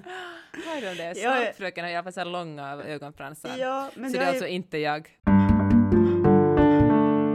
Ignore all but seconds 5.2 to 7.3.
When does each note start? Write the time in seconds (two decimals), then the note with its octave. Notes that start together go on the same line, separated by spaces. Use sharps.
5.27 G2 G3
5.49 A3
5.59 G2
5.70 A#3
5.92 F3 A3
6.24 D3 G3
6.57 D#3 D4
6.79 A#2
6.90 A3